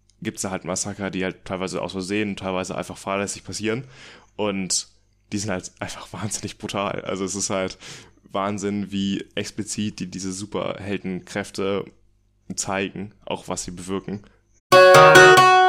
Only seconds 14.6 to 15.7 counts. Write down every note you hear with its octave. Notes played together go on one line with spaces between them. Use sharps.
F#4 C#5
D#3
F#4
F#4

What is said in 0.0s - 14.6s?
gibt's da halt Massaker, die halt teilweise aus Versehen, teilweise einfach fahrlässig passieren. Und die sind halt einfach wahnsinnig brutal. Also es ist halt Wahnsinn, wie explizit die diese Superheldenkräfte zeigen, auch was sie bewirken.